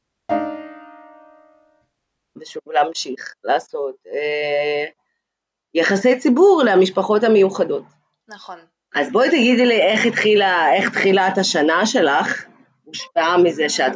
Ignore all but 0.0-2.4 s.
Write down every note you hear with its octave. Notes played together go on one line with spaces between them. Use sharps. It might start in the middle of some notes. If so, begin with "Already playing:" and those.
D4 D#4 F5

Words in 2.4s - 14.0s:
ושוב להמשיך לעשות אה, יחסי ציבור למשפחות המיוחדות. נכון. אז בואי תגידי לי איך התחילה, איך תחילת השנה שלך הושפעה מזה שאת